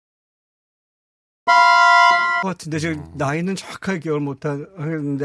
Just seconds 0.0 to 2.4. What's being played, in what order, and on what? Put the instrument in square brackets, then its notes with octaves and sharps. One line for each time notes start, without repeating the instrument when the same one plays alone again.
[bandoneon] F5 B5 C6